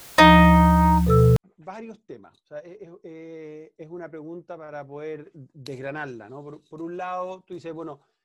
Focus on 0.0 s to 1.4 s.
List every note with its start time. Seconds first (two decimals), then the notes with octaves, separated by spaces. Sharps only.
0.18 D2 F3 D#4
1.07 B2 A4 E6